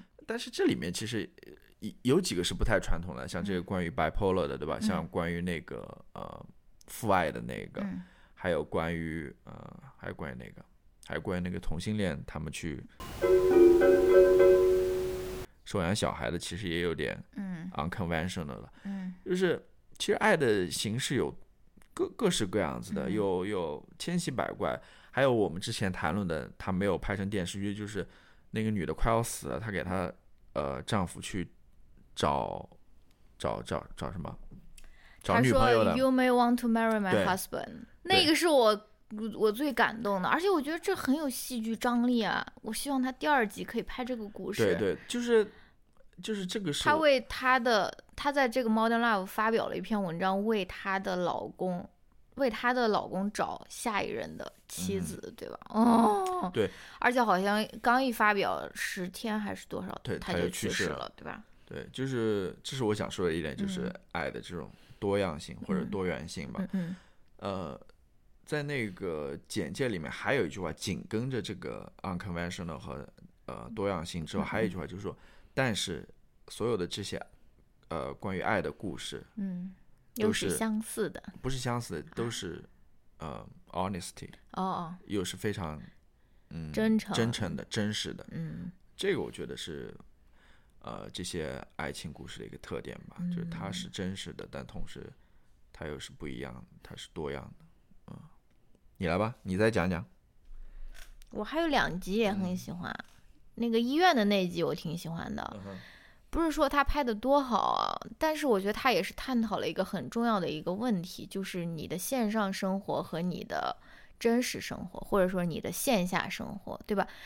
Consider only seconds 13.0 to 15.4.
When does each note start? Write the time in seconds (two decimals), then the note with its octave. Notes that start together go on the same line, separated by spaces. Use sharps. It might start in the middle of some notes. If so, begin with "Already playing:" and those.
Already playing: C6
13.22 F#4 A#4 C#5
13.51 C#4 F4 A4
13.81 C#4 F#4 A#4 C#5
14.09 F#4 A#4 C#5
14.39 F#4 A#4 C#5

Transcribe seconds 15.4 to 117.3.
收养小孩的，其实也有点嗯 unconventional 了。嗯，就是其实爱的形式有各各式各样子的，有有千奇百怪。还有我们之前谈论的，他没有拍成电视剧，就是那个女的快要死了，她给她呃丈夫去找找找找什么？找女朋友的。You may want to marry my husband。那个是我。我我最感动的，而且我觉得这很有戏剧张力啊！我希望他第二集可以拍这个故事。对对，就是就是这个是。他为他的他在这个 Modern Love 发表了一篇文章，为他的老公 为他的老公找下一任的妻子，对吧？哦，对。而且好像刚一发表十天还是多少，对，他就去世了，对吧？对，就是这是我想说的一点，就是爱的这种多样性或者多元性吧。嗯。呃。在那个简介里面还有一句话，紧跟着这个 unconventional 和 呃多样性之后，还有一句话就是说，但是所有的这些呃关于爱的故事，嗯，都是相似的，不是相似的，都是 呃 honesty，哦哦，又是非常 嗯，真诚、真诚的、真实的，嗯，这个我觉得是，呃，这些爱情故事的一个特点吧，就是它是真实的，但同时它又是不一样的，它是多样的。嗯，你来吧，你再讲讲。我还有两集也很喜欢，那个医院的那集我挺喜欢的。不是说他拍的多好啊，但是我觉得他也是探讨了一个很重要的一个问题，就是你的线上生活和你的真实生活，或者说你的线下生活，对吧？